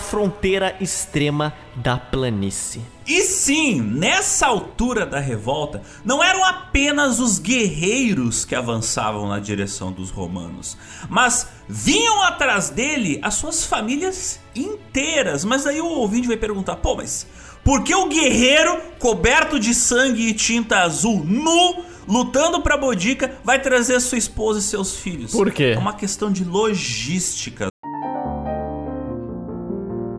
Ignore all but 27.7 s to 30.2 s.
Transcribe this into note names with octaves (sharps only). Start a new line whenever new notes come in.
D3 A#5
A5
C4 G5 A#5
D5 F#5
D2
A3 D#5 G5
D3
C4
A#2
A#1
A#1
G3
A#2